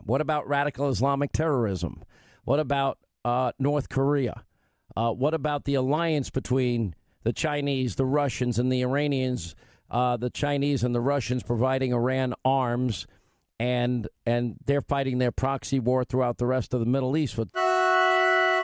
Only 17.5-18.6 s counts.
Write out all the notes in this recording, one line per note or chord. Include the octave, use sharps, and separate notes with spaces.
F#4 E5 F#6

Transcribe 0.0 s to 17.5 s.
What about radical Islamic terrorism? What about uh, North Korea? Uh, what about the alliance between the Chinese, the Russians, and the Iranians? Uh, the Chinese and the Russians providing Iran arms, and and they're fighting their proxy war throughout the rest of the Middle East with